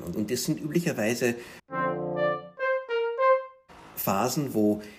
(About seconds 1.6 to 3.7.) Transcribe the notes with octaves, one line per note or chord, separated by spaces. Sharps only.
F2 D3 F3 C4
D5
C5
A#4
C5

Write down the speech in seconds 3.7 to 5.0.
Phasen, wo